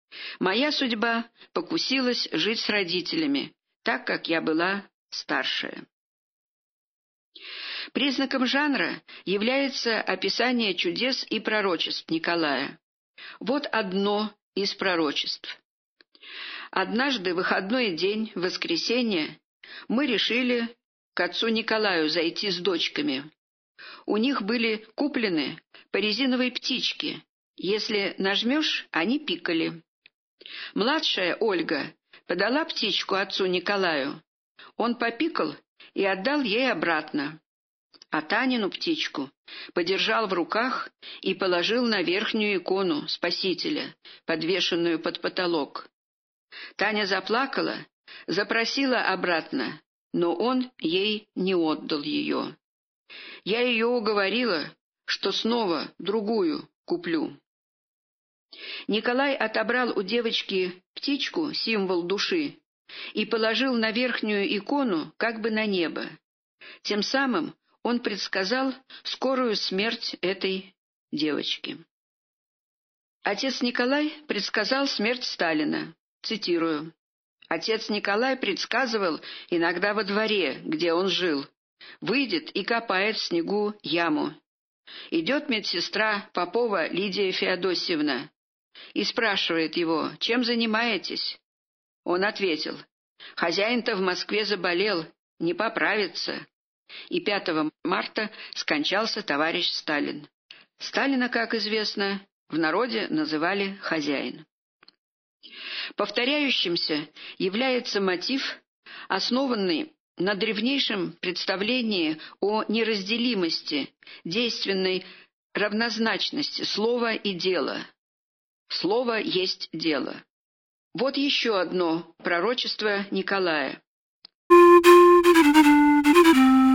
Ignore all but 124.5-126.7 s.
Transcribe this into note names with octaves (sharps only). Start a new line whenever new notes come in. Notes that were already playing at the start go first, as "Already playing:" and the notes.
Already playing: F4
F4
F4
E4
D4
D#4
D4
D4
F4
E4
C4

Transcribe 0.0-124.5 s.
Моя судьба покусилась жить с родителями, так как я была старшая. Признаком жанра является описание чудес и пророчеств Николая. Вот одно из пророчеств. Однажды, выходной день, воскресенье, мы решили к отцу Николаю зайти с дочками. У них были куплены по резиновой птичке. Если нажмешь, они пикали. Младшая Ольга подала птичку отцу Николаю. Он попикал и отдал ей обратно. А Танину птичку подержал в руках и положил на верхнюю икону Спасителя, подвешенную под потолок. Таня заплакала, запросила обратно, но он ей не отдал ее. Я ее уговорила, что снова другую куплю. Николай отобрал у девочки птичку, символ души, и положил на верхнюю икону как бы на небо. Тем самым он предсказал скорую смерть этой девочки. Отец Николай предсказал смерть Сталина. Цитирую. Отец Николай предсказывал иногда во дворе, где он жил. Выйдет и копает в снегу яму. Идет медсестра Попова Лидия Феодосьевна и спрашивает его, чем занимаетесь? Он ответил, хозяин-то в Москве заболел, не поправится. И 5 марта скончался товарищ Сталин. Сталина, как известно, в народе называли хозяин. Повторяющимся является мотив, основанный на древнейшем представлении о неразделимости, действенной равнозначности слова и дела. Слово есть дело. Вот еще одно пророчество Николая.